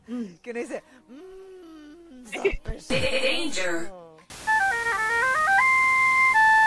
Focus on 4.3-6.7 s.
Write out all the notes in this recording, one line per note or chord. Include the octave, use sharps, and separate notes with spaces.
A5
G5
A#4
A#4
G4
A4
A#4
C5
D#5
G5
C6
A5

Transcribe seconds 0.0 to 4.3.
que uno dice, mmm, Danger.